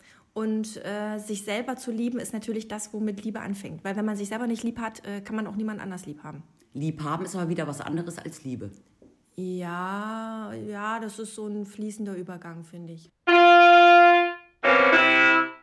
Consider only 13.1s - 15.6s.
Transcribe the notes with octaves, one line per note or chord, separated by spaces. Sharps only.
F4
B2 E3 A#3 C4 C#4
C3 E4